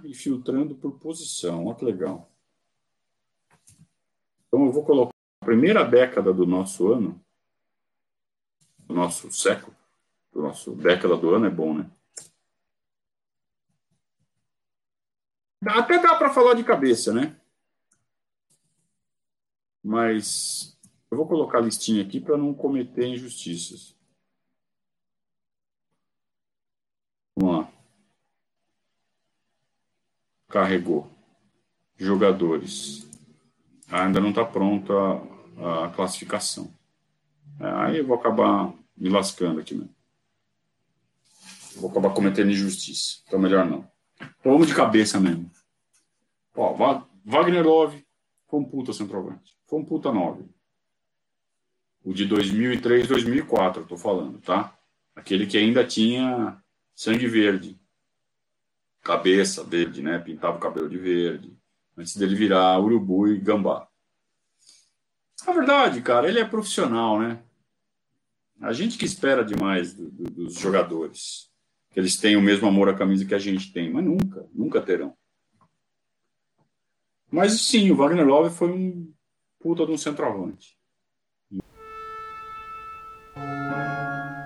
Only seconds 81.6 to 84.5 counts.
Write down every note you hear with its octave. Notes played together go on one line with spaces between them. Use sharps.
A4
C#3 A4 F5
D3 C#4 C#5 G#5